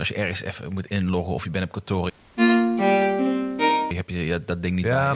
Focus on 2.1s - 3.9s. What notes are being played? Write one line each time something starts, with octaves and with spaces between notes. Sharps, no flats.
A#3 F4
G3 G4
C4
D#4 A#4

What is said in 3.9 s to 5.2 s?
heb je ja, dat ding niet bij Ja, je.